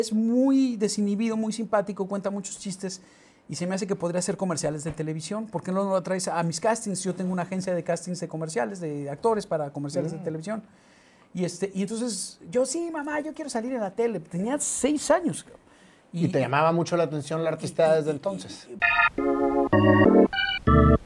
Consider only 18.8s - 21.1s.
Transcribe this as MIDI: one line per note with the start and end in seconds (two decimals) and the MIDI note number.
18.82 19.08 77
18.82 19.08 81
18.82 19.08 82
18.82 19.08 87
19.18 19.67 61
19.18 19.67 65
19.18 19.67 68
19.73 20.04 44
19.73 20.04 62
19.73 20.04 63
19.73 20.04 66
19.73 20.04 73
19.73 20.04 82
20.05 20.26 55
20.05 20.26 58
20.05 20.26 61
20.05 20.26 63
20.05 20.26 65
20.05 20.26 69
20.33 20.57 79
20.33 20.57 90
20.67 20.95 38
20.67 20.95 47
20.67 20.95 51
20.67 20.95 57
20.67 20.95 74
20.67 20.95 76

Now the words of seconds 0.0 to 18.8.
es muy desinhibido, muy simpático, cuenta muchos chistes y se me hace que podría hacer comerciales de televisión. ¿Por qué no lo traes a mis castings? Yo tengo una agencia de castings de comerciales, de actores para comerciales de televisión. Y, este, y entonces yo, sí, mamá, yo quiero salir en la tele. Tenía seis años. Y, te llamaba mucho la atención la artista desde entonces.